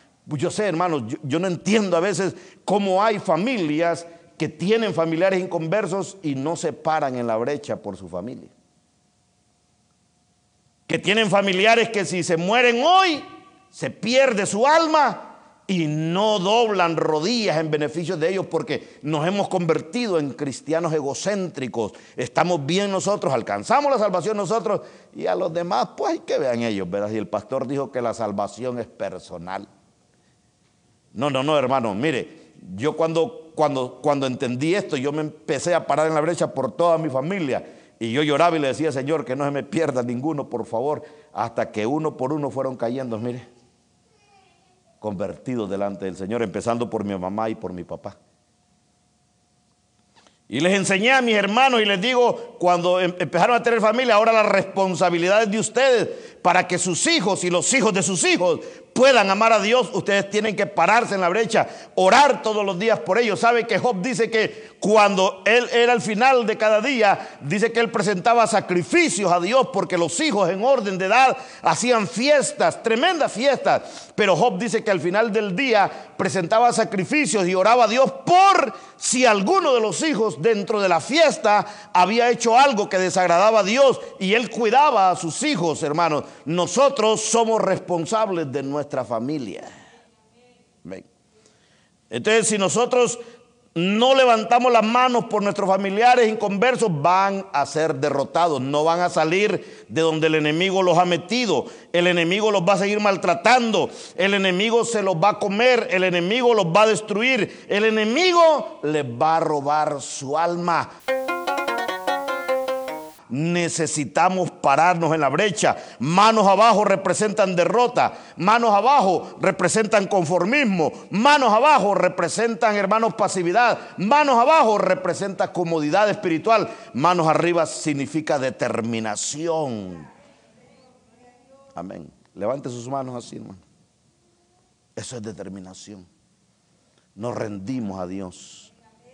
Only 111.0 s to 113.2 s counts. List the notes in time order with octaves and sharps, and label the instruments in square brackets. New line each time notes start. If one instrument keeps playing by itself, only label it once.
[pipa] C4
F4
C#4 F#4
F4
A#3 F4
F#4
F#3 F#4
C#4 F#4
C4 F4
C4
C4
D#3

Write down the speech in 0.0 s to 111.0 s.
Yo sé, hermanos, yo, yo no entiendo a veces cómo hay familias que tienen familiares inconversos y no se paran en la brecha por su familia. Que tienen familiares que si se mueren hoy, se pierde su alma y no doblan rodillas en beneficio de ellos porque nos hemos convertido en cristianos egocéntricos. Estamos bien nosotros, alcanzamos la salvación nosotros y a los demás, pues hay que vean ellos, ¿verdad? Y el pastor dijo que la salvación es personal. No, no, no, hermano, mire, yo cuando, cuando, cuando entendí esto, yo me empecé a parar en la brecha por toda mi familia. Y yo lloraba y le decía, Señor, que no se me pierda ninguno, por favor, hasta que uno por uno fueron cayendo, mire convertidos delante del Señor, empezando por mi mamá y por mi papá. Y les enseñé a mis hermanos y les digo, cuando em, empezaron a tener familia, ahora las responsabilidades de ustedes para que sus hijos y los hijos de sus hijos puedan amar a Dios, ustedes tienen que pararse en la brecha, orar todos los días por ellos. ¿Sabe que Job dice que cuando él era al final de cada día, dice que él presentaba sacrificios a Dios porque los hijos en orden de edad hacían fiestas, tremendas fiestas. Pero Job dice que al final del día presentaba sacrificios y oraba a Dios por si alguno de los hijos dentro de la fiesta había hecho algo que desagradaba a Dios y él cuidaba a sus hijos, hermanos. Nosotros somos responsables de nuestra familia. Entonces, si nosotros no levantamos las manos por nuestros familiares inconversos, van a ser derrotados, no van a salir de donde el enemigo los ha metido. El enemigo los va a seguir maltratando, el enemigo se los va a comer, el enemigo los va a destruir, el enemigo les va a robar su alma.